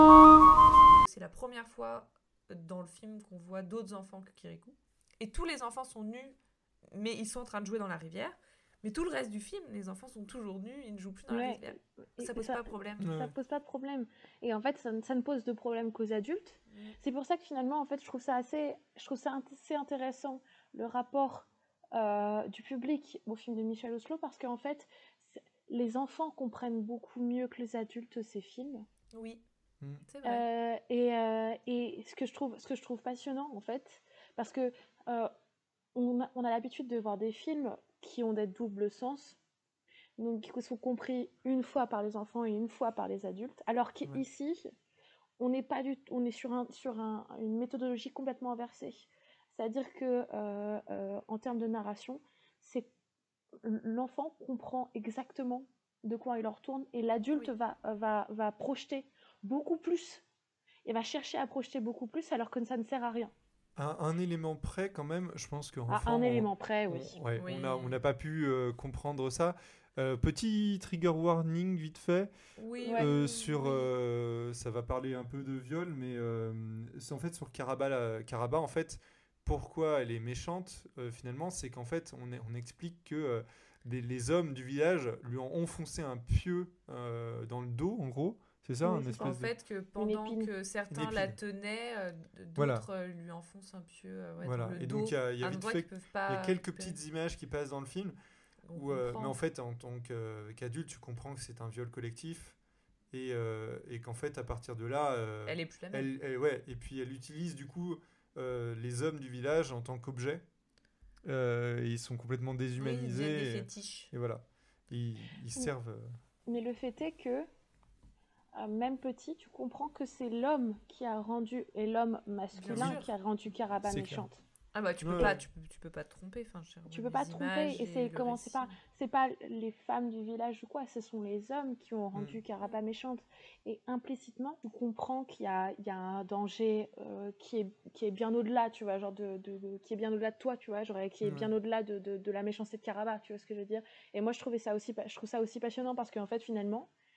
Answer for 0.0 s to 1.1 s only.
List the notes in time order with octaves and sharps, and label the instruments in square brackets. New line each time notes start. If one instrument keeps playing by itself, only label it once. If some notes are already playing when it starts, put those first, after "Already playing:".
Already playing: [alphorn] D#4
[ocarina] C#6
D#6
C#6
C6
C6